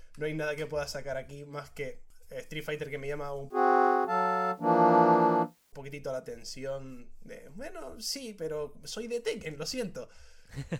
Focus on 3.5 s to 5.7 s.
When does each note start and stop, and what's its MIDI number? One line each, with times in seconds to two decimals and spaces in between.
3.53 4.04 60
3.53 4.04 66
3.53 4.04 68
4.08 4.51 54
4.08 4.51 69
4.08 4.51 77
4.08 4.51 81
4.60 5.42 52
4.60 5.42 53
4.60 5.42 58
4.60 5.42 62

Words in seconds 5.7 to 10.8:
poquitito la atención. De, bueno, sí, pero soy de Tekken, lo siento.